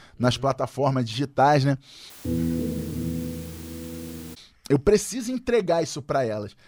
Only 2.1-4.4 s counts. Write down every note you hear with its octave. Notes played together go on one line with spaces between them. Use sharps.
E2
D#3 A3 D#4
E2